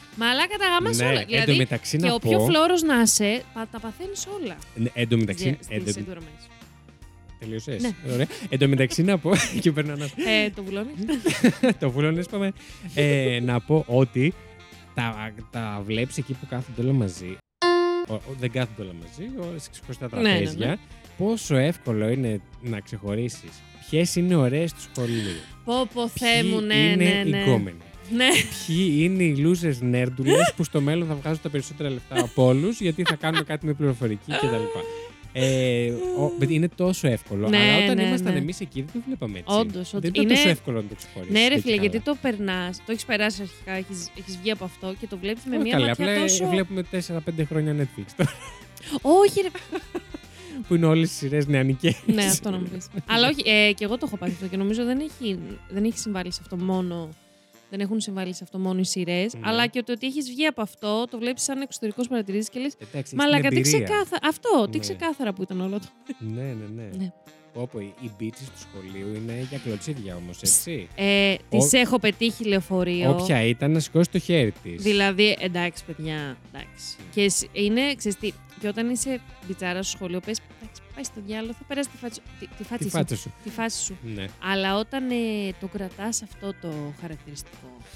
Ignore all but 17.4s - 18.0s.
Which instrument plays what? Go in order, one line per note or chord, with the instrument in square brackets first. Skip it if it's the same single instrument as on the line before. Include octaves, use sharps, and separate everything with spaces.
[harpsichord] F4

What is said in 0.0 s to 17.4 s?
Μαλάκα τα γάμα Ναι, όλα. εν τω Δηλαδή, μεταξύ και να ο πιο πω- φλόρο να είσαι, πα- τα παθαίνεις όλα. Ναι, Εν τω μεταξύ. Στις εν τω- εκδρομές. Τελείωσες. Ναι. Ωραία. Εν τω μεταξύ να πω. και παίρνω ένα. Ε, το βουλώνεις. το βούλωνε, είπαμε. Ε, να πω ότι τα, τα βλέπεις εκεί που κάθονται όλα μαζί.